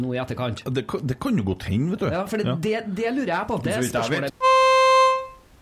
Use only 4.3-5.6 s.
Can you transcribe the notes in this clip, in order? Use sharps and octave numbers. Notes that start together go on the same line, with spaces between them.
C5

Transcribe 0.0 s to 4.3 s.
nå i etterkant? Det, kan- det kan jo godt hende, vet du. Ja, for det, det, det lurer jeg på. Det er spørsmålet